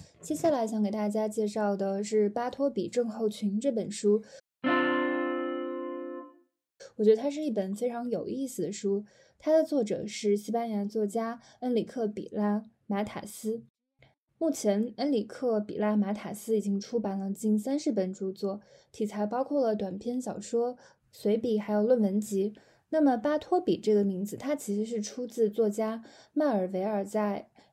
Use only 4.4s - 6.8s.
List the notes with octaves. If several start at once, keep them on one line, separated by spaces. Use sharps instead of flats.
C4 D4 F4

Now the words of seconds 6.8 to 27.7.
我觉得它是一本非常有意思的书。它的作者是西班牙作家恩里克·比拉·马塔斯。目前，恩里克·比拉·马塔斯已经出版了近三十本著作，题材包括了短篇小说、随笔，还有论文集。那么，巴托比这个名字，它其实是出自作家迈尔维尔在